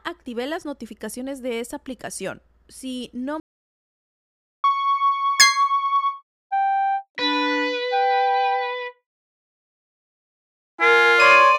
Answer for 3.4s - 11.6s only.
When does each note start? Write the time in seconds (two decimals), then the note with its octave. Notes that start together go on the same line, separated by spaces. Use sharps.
4.64 C#6
5.40 G#6 C7
6.52 G5
7.19 D4 B4
7.93 G5
10.81 F4 A#4 G#5
11.20 C#5 D5 C6 D#7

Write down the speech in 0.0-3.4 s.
activé las notificaciones de esa aplicación. Si no